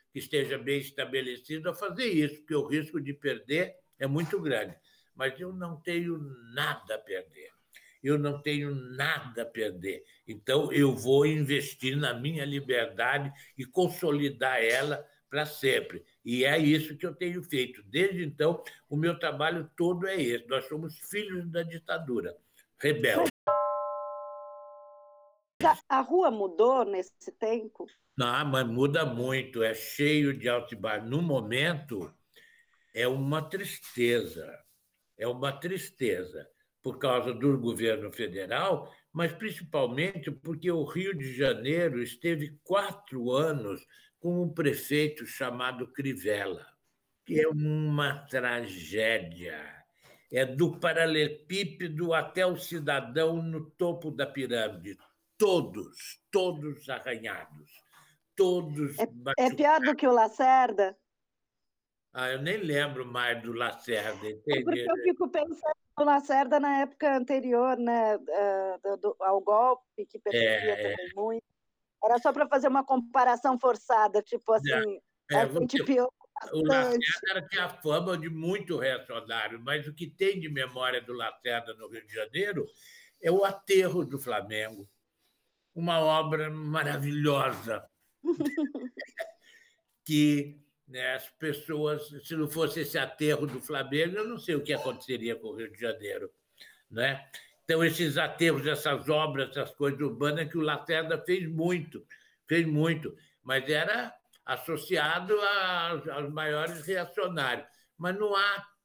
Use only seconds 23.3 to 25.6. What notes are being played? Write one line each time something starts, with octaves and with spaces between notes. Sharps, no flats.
D5 D#5 G#5 C6 E6